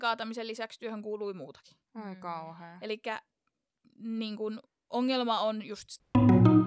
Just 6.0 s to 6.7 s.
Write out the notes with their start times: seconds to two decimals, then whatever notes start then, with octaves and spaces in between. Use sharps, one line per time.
6.15 A2 B3
6.29 F#3
6.34 A#2
6.45 D#4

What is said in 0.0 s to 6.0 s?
kaatamisen lisäksi työhön kuului muutakin. Oi Mm. kauhea. Eli niin kun, ongelma on just,